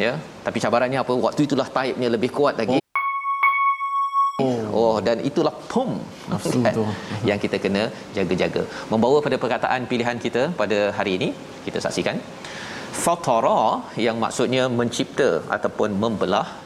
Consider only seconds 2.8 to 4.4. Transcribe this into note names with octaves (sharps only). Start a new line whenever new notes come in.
C#6
C#6